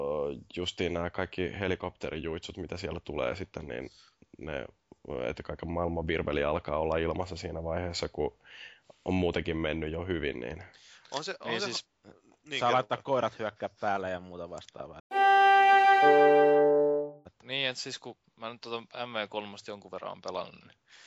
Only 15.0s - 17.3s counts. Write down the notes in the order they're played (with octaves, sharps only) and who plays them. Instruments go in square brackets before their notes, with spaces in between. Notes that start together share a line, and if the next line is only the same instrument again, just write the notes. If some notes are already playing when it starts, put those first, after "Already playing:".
[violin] G4
[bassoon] D3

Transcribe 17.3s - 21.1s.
Että Niin, että siis kun mä nyt tuota MV3 jonkun verran on pelannut, niin,